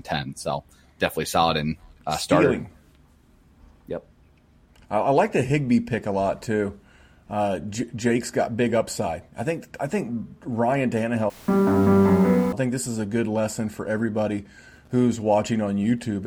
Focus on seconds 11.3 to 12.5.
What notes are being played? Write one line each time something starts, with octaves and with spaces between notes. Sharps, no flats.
G3
G2
G3
F#2
B3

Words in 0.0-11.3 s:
ten. So definitely solid in uh, starter. Stealing. Yep. I, I like the Higbee pick a lot too. Uh, J- Jake's got big upside. I think. I think Ryan Tannehill.